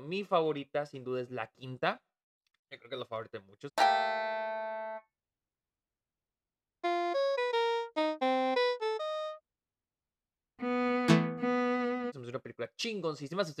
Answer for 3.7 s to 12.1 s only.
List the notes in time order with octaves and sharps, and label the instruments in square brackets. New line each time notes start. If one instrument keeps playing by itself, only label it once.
[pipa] A3 A#3 G4 G5
[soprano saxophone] F4
C#5
B4
A#4
D#4
C4
B4
A4
D#5
[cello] B3
[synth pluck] E3 A3
[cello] B3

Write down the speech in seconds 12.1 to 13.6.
Se me hace una película chingoncísima.